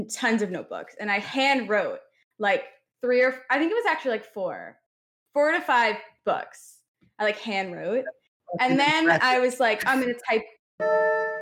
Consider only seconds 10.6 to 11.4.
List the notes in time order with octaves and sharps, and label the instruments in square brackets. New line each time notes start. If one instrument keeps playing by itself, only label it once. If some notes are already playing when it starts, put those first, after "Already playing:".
[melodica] A4 [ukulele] D#5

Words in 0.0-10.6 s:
tons of notebooks and i hand wrote like three or i think it was actually like four four to five books i like hand wrote and then I was like, I'm gonna type.